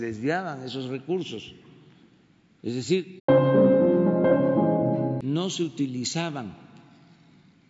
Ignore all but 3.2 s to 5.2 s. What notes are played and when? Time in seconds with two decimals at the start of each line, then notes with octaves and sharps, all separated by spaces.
3.28 C#3 C5
3.54 G3 C4
3.79 F3
4.05 G#3 C#4
4.24 C5
4.30 C#3 C#5
4.56 E3 G#3
4.81 C3